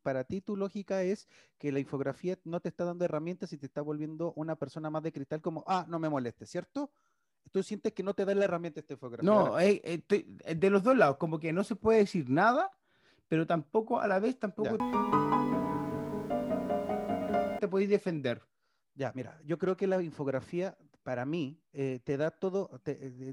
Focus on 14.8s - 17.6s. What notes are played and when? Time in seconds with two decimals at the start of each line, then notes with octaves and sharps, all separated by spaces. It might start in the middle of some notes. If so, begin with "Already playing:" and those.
Already playing: B3 G#5 B5
14.93 G#3 A#5 D6
15.12 D3 B5 D#6
15.32 B3 G#5 B5
15.52 F#2
15.72 D3
15.91 D3
16.11 G#3
16.30 B3 D5 F5
16.50 F#2 D#5
16.69 G#3 D5 F5
16.89 G#3 D#5 F#5
17.09 F#2 F5
17.21 D#5
17.28 G#3
17.34 D5 F5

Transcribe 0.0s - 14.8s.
Para ti tu lógica es que la infografía no te está dando herramientas y te está volviendo una persona más de cristal como, ah, no me moleste, ¿cierto? Tú sientes que no te da la herramienta esta infografía. No, eh, estoy- eh, de los dos lados, como que no se puede decir nada, pero tampoco a la vez tampoco Ya.